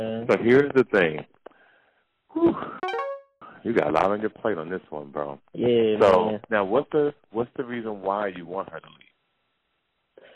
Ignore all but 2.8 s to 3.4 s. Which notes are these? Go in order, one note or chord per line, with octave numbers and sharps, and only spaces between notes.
F#4
G5
A#4
C#5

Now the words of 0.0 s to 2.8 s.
saying? So here's the thing. Whew,